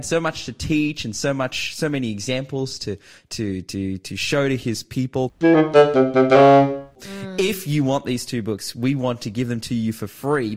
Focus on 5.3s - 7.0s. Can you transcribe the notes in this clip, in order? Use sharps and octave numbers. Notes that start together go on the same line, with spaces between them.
E3
D#3
D3
C3
C3
C3
C#3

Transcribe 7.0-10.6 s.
Mm. If you want these two books, we want to give them to you for free,